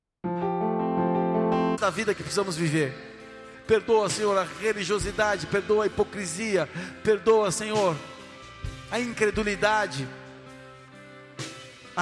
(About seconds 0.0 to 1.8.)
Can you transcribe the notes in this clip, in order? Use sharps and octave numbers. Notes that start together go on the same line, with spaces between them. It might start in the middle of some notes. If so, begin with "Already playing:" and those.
F3
G4
A3
C4
F3
G4
A3
C4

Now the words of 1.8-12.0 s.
da vida que precisamos viver. Perdoa, Senhor, a religiosidade, perdoa a hipocrisia, perdoa, Senhor, a incredulidade, a